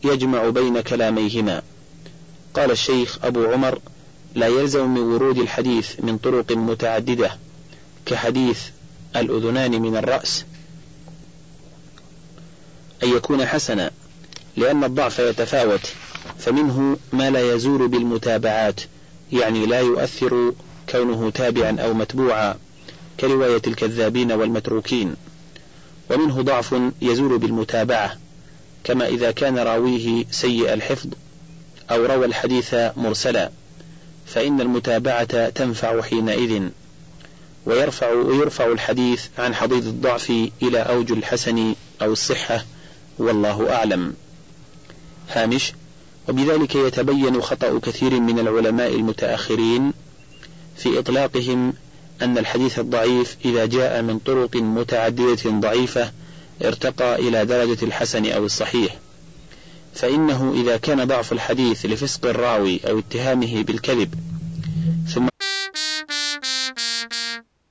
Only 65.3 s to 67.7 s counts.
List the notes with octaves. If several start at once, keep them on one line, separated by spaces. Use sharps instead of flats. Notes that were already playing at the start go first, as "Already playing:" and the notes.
G4
D#4
D4
C4
A#3
A#3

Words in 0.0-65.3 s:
يجمع بين كلاميهما. قال الشيخ أبو عمر لا يلزم من ورود الحديث من طرق متعددة. كحديث الأذنان من الرأس أن يكون حسنا لأن الضعف يتفاوت فمنه ما لا يزول بالمتابعات يعني لا يؤثر كونه تابعا أو متبوعا كرواية الكذابين والمتروكين. ومنه ضعف يزول بالمتابعة كما إذا كان راويه سيء الحفظ أو روى الحديث مرسلا فإن المتابعة تنفع حينئذ. ويرفع ويرفع الحديث عن حضيض الضعف إلى أوج الحسن أو الصحة والله أعلم. هامش وبذلك يتبين خطأ كثير من العلماء المتأخرين في إطلاقهم أن الحديث الضعيف إذا جاء من طرق متعددة ضعيفة ارتقى إلى درجة الحسن أو الصحيح فإنه إذا كان ضعف الحديث لفسق الراوي أو اتهامه بالكذب ثم